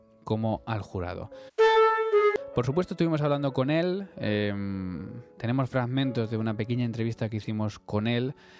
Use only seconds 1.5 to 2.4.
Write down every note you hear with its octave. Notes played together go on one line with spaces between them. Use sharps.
A4
G#4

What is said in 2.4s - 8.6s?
Por supuesto estuvimos hablando con él, eh, tenemos fragmentos de una pequeña entrevista que hicimos con él